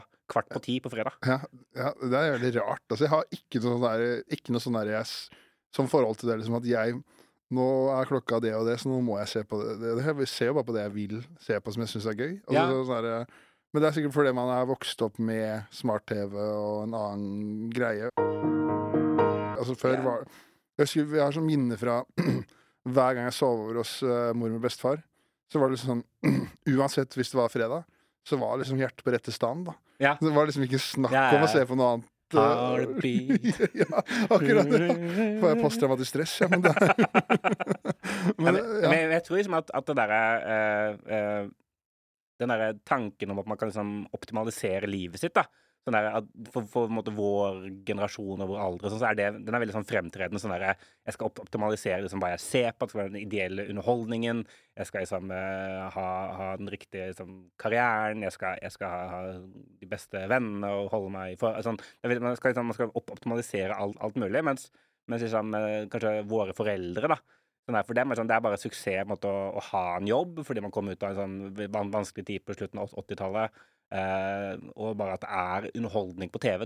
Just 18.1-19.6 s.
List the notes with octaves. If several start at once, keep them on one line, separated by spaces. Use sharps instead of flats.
G#2 A#4 A#5
D#3 A#3 D#4
G#2
D#3 A#3 D#4
G#2 A#4 A#5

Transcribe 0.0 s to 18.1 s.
kvart på ti på fredag. Ja, ja, det er veldig rart. Altså, jeg har ikke noe sånn der, ikke noe sånn der jeg, som forhold til det, liksom at jeg Nå er klokka det og det, så nå må jeg se på det. jeg ser jo bare på det jeg vil se på, som jeg syns er gøy. Altså, Ja. så- sånn der, men det er sikkert fordi man er vokst opp med smart-TV og en annen greie.